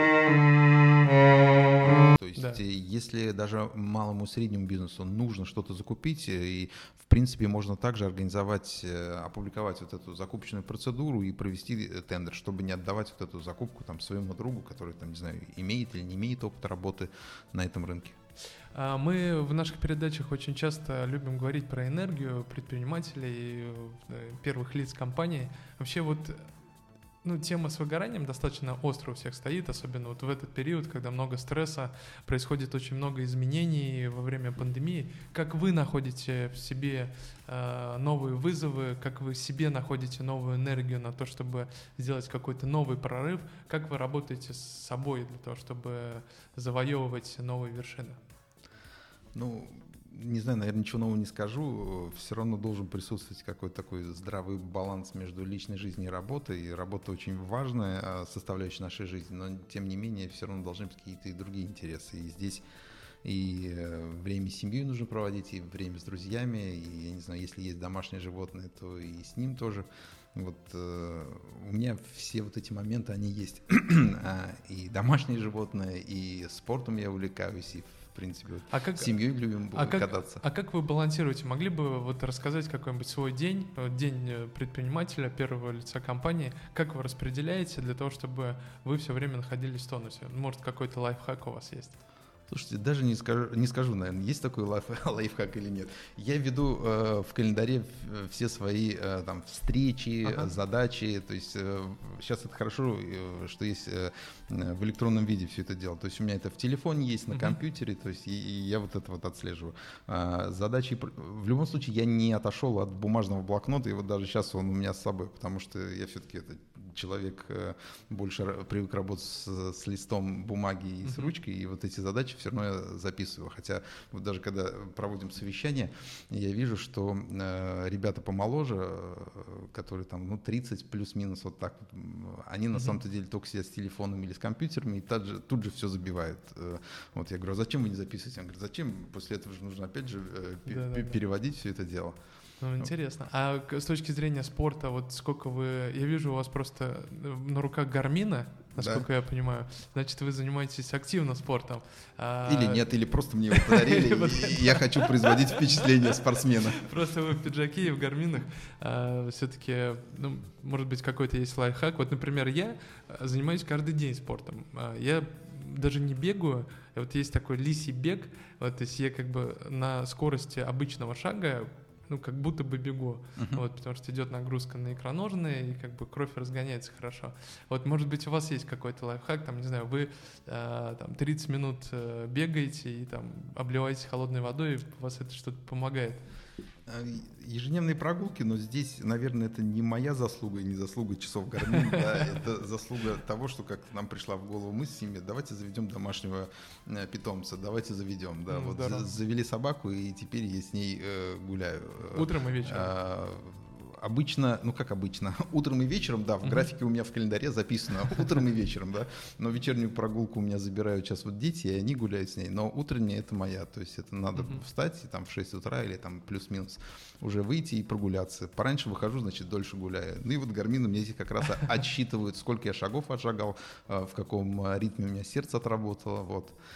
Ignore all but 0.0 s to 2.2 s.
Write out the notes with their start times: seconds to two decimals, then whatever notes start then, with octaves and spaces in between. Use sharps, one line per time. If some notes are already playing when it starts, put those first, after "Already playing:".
Already playing: D#3
0.28 D3
1.07 C#3
1.85 D3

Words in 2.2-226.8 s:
То есть да. если даже малому и среднему бизнесу нужно что-то закупить, и в принципе можно также организовать, э, опубликовать вот эту закупочную процедуру и провести э, тендер, чтобы не отдавать вот эту закупку там своему другу, который там, не знаю, имеет или не имеет опыта работы на этом рынке. А, мы в наших передачах очень часто любим говорить про энергию предпринимателей, э, первых лиц компании. Вообще вот ну, тема с выгоранием достаточно остро у всех стоит, особенно вот в этот период, когда много стресса, происходит очень много изменений во время пандемии. Как вы находите в себе э, новые вызовы, как вы себе находите новую энергию на то, чтобы сделать какой-то новый прорыв, как вы работаете с собой для того, чтобы завоевывать новые вершины? Ну, не знаю, наверное, ничего нового не скажу. Все равно должен присутствовать какой-то такой здравый баланс между личной жизнью и работой. И работа очень важная а, составляющая нашей жизни, но тем не менее все равно должны быть какие-то и другие интересы. И здесь и э, время с семьей нужно проводить, и время с друзьями, и, я не знаю, если есть домашнее животное, то и с ним тоже. Вот э, у меня все вот эти моменты, они есть. А, и домашнее животное, и спортом я увлекаюсь, и принципе. Вот а как, семьей любим а кататься. Как, а как вы балансируете? Могли бы вот рассказать какой-нибудь свой день, день э, предпринимателя, первого лица компании, как вы распределяете для того, чтобы вы все время находились в тонусе? Может, какой-то лайфхак у вас есть? Слушайте, даже не скажу, не скажу, наверное, есть такой лайф, лайфхак или нет. Я веду э, в календаре все свои э, там встречи, ага. задачи. То есть э, сейчас это хорошо, э, что есть э, в электронном виде все это дело. То есть у меня это в телефоне есть, на uh компьютере, то есть и, и я вот это вот отслеживаю. А, задачи, в любом случае, я не отошел от бумажного блокнота, и вот даже сейчас он у меня с собой, потому что я все-таки это человек э, больше привык работать с, с листом бумаги и с ручкой, и вот эти задачи все равно я записываю. Хотя вот даже когда проводим совещание, я вижу, что э, ребята помоложе, э, которые там, ну, 30 плюс-минус вот так, они на самом-то деле только сидят с телефоном или с компьютерами, и тут же, тут же все забивают. Э, вот я говорю, а зачем вы не записываете? Он говорит, зачем? После этого же нужно опять же э, да, переводить да. все это дело. Ну, интересно. А с точки зрения спорта, вот сколько вы... Я вижу у вас просто на руках гармина, насколько да. я понимаю. Значит, вы занимаетесь активно спортом. А, или нет, или просто мне его подарили, и я хочу производить впечатление спортсмена. Просто вы в пиджаке и в гарминах. А, Все-таки, ну, может быть, какой-то есть лайфхак. Вот, например, я занимаюсь каждый день спортом. А, я даже не бегаю, вот есть такой лисий бег, вот, то есть я как бы на скорости обычного шага ну, как будто бы бегу, uh-huh. вот, потому что идет нагрузка на икроножные, и как бы кровь разгоняется хорошо. Вот, может быть, у вас есть какой-то лайфхак, там, не знаю, вы э, там 30 минут э, бегаете и там обливаетесь холодной водой, и у вас это что-то помогает. Э, ежедневные прогулки, но здесь, наверное, это не моя заслуга не заслуга часов Гармин, да, это заслуга того, что как нам пришла в голову мысль семье, давайте заведем домашнего э, питомца, давайте заведем, да, вот завели собаку и теперь я с ней э, гуляю. Утром и вечером. А, обычно, ну как обычно, утром и вечером, да, в графике у меня в календаре записано утром и вечером, да, но вечернюю прогулку у меня забирают сейчас вот дети, и они гуляют с ней, но утренняя это моя, то есть это надо встать и там в 6 утра или там плюс-минус уже выйти и прогуляться. Пораньше выхожу, значит, дольше гуляю. Ну и вот гармины мне эти как раз отсчитывают, сколько я шагов отшагал, э, в каком э, ритме у меня сердце отработало, вот.